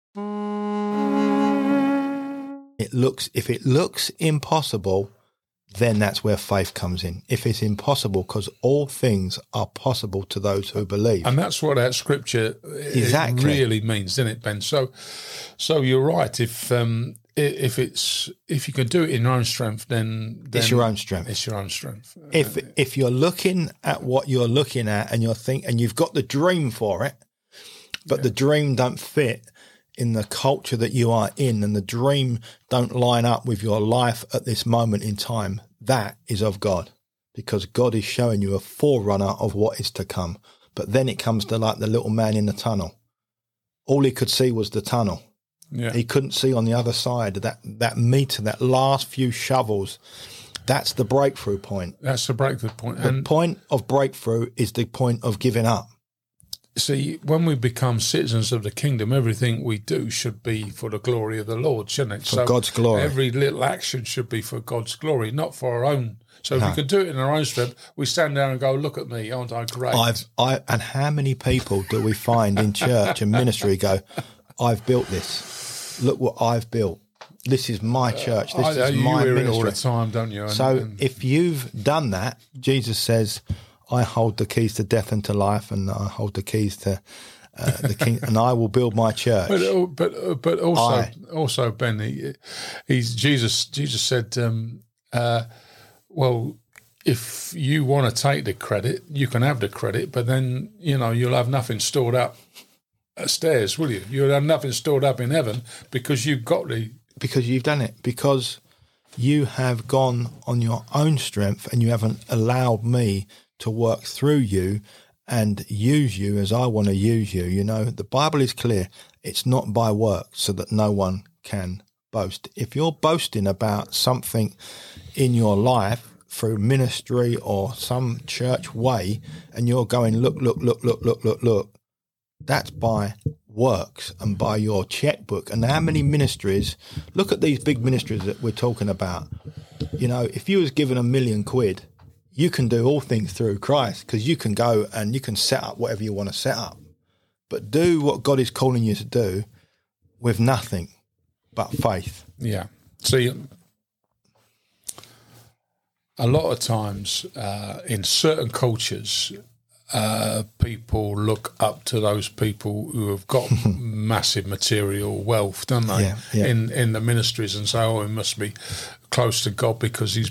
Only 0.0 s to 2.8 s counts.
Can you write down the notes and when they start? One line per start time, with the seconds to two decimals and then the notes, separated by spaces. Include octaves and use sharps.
0.17 G#3
0.96 C#4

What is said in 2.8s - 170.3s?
it looks, if it looks impossible, then that's where faith comes in. If it's impossible, because all things are possible to those who believe. and that's what that scripture Exactly. really means, isn't it, Ben? So, so you're right. If um, if it's if you can do it in your own strength, then, then it's your own strength. It's your own strength. if if you're looking at what you're looking at and you're think and you've got the dream for it, but the dream don't fit in the culture that you are in, and the dream don't line up with your life at this moment in time, that is of God, because God is showing you a forerunner of what is to come. But then it comes to like the little man in the tunnel. All he could see was the tunnel. Yeah. He couldn't see on the other side that that meter, that last few shovels. That's the breakthrough point. That's the breakthrough point. The And point of breakthrough is the point of giving up. see, when we become citizens of the kingdom, everything we do should be for the glory of the Lord, shouldn't it? For God's glory. Every little action should be for God's glory, not for our own. So if we can do it in our own strength, we stand there and go, "Look at me, aren't I great?" I've, I, and how many people do we find in church and ministry go, I've built this. Look what I've built. This is my church. This I, is my it all the time, don't you? And- So and- if you've done that, Jesus says, I hold the keys to death and to life, and I hold the keys to uh, the king, and I will build my church. But uh, but uh, but also I- also Ben, he, he's Jesus. Jesus said, um, uh, "Well, if you want to take the credit, you can have the credit, but then you know you'll have nothing stored up stairs, will you? You'll have nothing stored up in heaven because you've got the because you've done it because you have gone on your own strength and you haven't allowed me to work through you and use you as I want to use you. You know, the Bible is clear. It's not by work so that no one can boast. If you're boasting about something in your life through ministry or some church way and you're going, look, look, look, look, look, look, look, that's by works and by your checkbook. And how many ministries? Look at these big ministries that we're talking about. You know, if you was given a million quid, you can do all things through Christ because you can go and you can set up whatever you want to set up. But do what God is calling you to do with nothing but faith. Yeah. See, a lot of times uh, in certain cultures, uh, people look up to those people who have got massive material wealth, don't they? Yeah, yeah. In in the ministries and say, "Oh, he must be close to God because he's